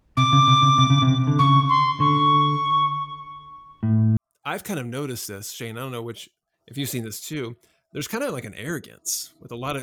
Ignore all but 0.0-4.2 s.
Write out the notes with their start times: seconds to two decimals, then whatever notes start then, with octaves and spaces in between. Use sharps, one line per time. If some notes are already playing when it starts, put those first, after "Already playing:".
0.17 C3 D6
0.33 C#3
0.48 C3
0.62 C#3
0.78 C3
0.90 C#3
1.02 C3
1.27 D3
1.38 C#3 C#6
1.69 C6
2.00 D3 C#6
3.83 A2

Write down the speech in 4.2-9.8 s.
I've kind of noticed this, Shane. I don't know which if you've seen this too. There's kind of like an arrogance with a lot of.